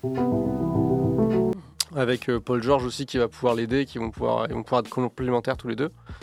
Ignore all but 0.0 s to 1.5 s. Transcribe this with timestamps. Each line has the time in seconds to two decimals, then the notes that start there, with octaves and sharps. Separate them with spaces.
0.03 C3
0.17 B3
0.32 C2
0.46 C2
0.60 E3
0.75 C2
0.90 C3
1.04 C2
1.18 A3
1.33 F#3